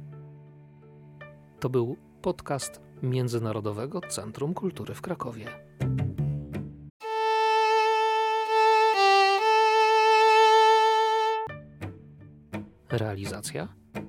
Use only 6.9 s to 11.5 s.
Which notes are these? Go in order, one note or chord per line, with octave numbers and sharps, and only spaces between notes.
A4
A4
G4
A4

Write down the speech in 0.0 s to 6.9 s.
To był podcast Międzynarodowego Centrum Kultury w Krakowie.